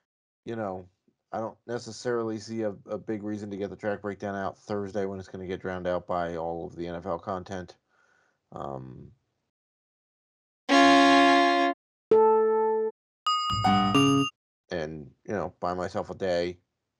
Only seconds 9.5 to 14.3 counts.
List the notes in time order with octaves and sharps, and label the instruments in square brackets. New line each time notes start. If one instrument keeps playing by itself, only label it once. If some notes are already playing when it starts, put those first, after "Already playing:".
[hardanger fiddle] C#4 F4
[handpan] A4
[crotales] D#6
[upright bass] A#1 G#2 [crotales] D#6
[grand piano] G2 F#5
[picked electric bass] C#3 [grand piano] D6 [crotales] F7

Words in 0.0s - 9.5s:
you know, I don't necessarily see a, a big reason to get the track breakdown out Thursday when it's going to get drowned out by all of the NFL content. Um,